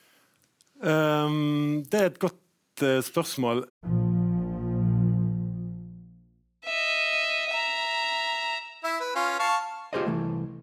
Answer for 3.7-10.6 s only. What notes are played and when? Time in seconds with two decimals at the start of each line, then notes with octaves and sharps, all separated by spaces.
3.83 A#1 F3
6.64 D#5 E5
7.49 E5 A#5
8.84 E4 E5
9.00 B4
9.15 C#4 F4
9.39 F5 A5 C#6
9.93 F4 G4 G#4 C5 D5 D#5
10.06 C2 E3 A3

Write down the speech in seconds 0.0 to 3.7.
Um, det er et godt uh, spørsmål.